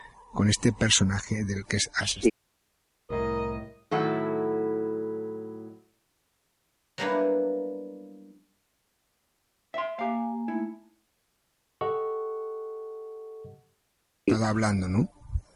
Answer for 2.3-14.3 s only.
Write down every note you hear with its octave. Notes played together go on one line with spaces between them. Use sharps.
C2 A2 A#4 D#5
A2 D#3 F#3 E4 A4 F#5
F#3 G3 A#3 B3 D4 E4
E5 C6
A#3 G4 F5 G#5
A3 A#3 D#4 E4
G4 A4 D#5 F#5 C#6